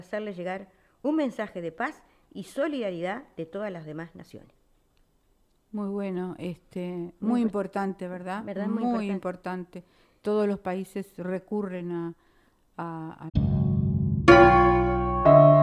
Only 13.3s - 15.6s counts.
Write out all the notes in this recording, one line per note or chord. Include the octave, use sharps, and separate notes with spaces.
G#1 C#2 F#2
B1 F4 C#5 G5 B5
D3 D#5 E5